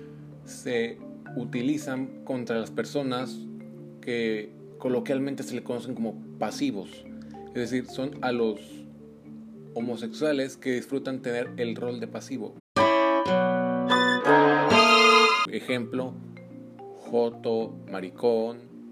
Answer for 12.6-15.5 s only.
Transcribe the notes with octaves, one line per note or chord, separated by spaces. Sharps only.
C#4 E4 D5 G5 B5
B2 F#3
B4 D#6 A6
D3 C4 C#4 D#4 A#5
A#3 A4 E5 C6 D#6 F6